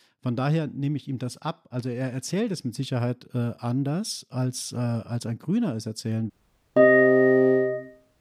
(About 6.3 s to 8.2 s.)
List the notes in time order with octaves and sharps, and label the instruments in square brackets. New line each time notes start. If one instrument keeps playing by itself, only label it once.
[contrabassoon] C3 [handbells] D#5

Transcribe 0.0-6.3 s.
Von daher nehme ich ihm das ab. Also er erzählt es mit Sicherheit äh, anders, als, äh, als ein Grüner es erzählen